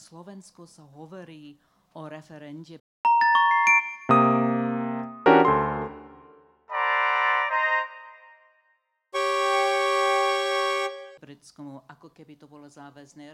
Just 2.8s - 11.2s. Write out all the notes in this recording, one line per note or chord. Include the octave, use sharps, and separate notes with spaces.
A#5
A6
C#6
C7
D7
C3 A#3 D#6
E3 C#4 D4 F#4 G4 A#4
D2 A4 C6
A4 C5 D5 F#5 A#5 B5
C5 D#5 A#5
G4 C#5 G5 C#6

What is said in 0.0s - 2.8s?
Slovensku sa hovorí o referende